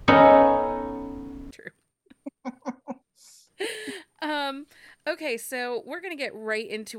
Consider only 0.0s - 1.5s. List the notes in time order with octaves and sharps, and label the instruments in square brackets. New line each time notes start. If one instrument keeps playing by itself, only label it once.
[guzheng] B3 C#4 D#4 A4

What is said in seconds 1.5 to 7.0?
true. um, okay, so we're going to get right into